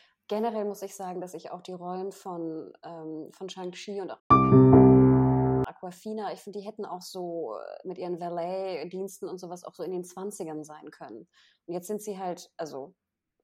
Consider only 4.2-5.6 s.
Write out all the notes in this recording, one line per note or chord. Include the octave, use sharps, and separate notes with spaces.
C2 D6
C3
C2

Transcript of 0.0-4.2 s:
generell muss ich sagen, dass ich auch die Rollen von, ähm, von Shang-Chi und auch